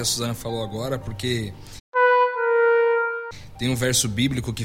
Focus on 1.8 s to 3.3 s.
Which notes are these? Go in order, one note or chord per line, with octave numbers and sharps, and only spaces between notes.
B4
A#4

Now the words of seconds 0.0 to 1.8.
Suzana falou agora, porque